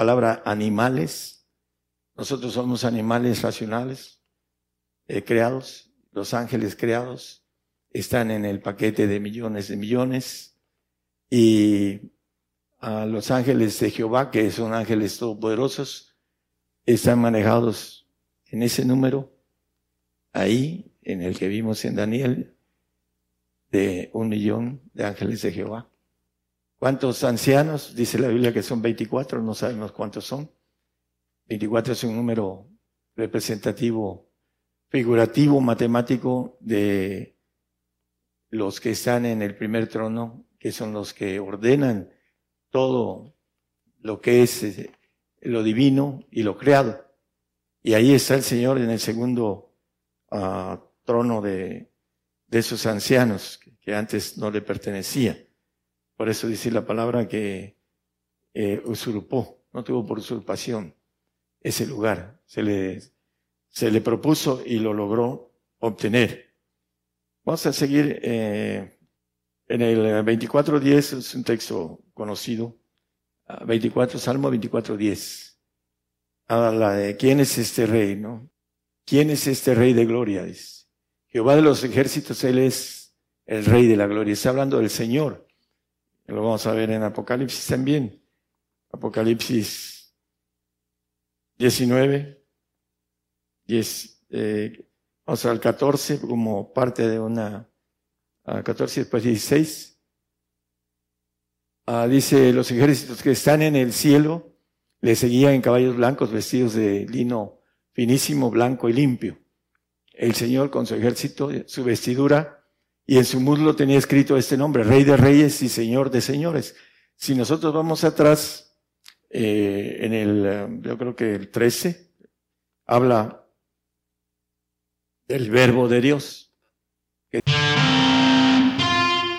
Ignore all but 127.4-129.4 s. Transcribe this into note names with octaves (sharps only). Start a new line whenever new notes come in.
D3
C4 A#4
F4 C6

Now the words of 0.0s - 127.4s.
palabra animales. Nosotros somos animales racionales, eh, creados, los ángeles creados están en el paquete de millones de millones y a los ángeles de Jehová, que son ángeles todopoderosos, están manejados en ese número, ahí, en el que vimos en Daniel, de un millón de ángeles de Jehová. ¿Cuántos ancianos? Dice la Biblia que son 24, no sabemos cuántos son. 24 es un número representativo, figurativo, matemático de los que están en el primer trono, que son los que ordenan todo lo que es eh, lo divino y lo creado. Y ahí está el Señor en el segundo ah, trono de, de esos ancianos que, antes no le pertenecía. Por eso dice la palabra que eh, usurpó, no tuvo por usurpación ese lugar. Se le, se le propuso y lo logró obtener. Vamos a seguir eh, en el 24.10, es un texto conocido. 24, ah, Salmo 24.10. Habla de quién es este rey, ¿no? ¿Quién es este rey de gloria? Dice. Jehová de los ejércitos, Él es el rey de la gloria. Está hablando del Señor. Lo vamos a ver en Apocalipsis también. Apocalipsis 19, 10, eh, vamos al 14 como parte de una, a 14 después 16. Ah, dice, los ejércitos que están en el cielo le seguían en caballos blancos vestidos de lino finísimo, blanco y limpio. El Señor con su ejército, su vestidura, y en su muslo tenía escrito este nombre, Rey de Reyes y Señor de Señores. Si nosotros vamos atrás, eh, en el, eh, yo creo que el 13, habla del verbo de Dios, que